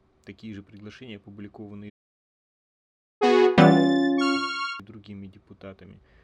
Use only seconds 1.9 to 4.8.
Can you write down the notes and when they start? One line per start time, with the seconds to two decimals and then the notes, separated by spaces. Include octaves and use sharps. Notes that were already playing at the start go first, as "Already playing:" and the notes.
3.21 B3 F#4 G#4
3.58 E3 G3 B3 C#4 F4 A6
4.17 C#6 F6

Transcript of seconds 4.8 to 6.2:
и другими депутатами,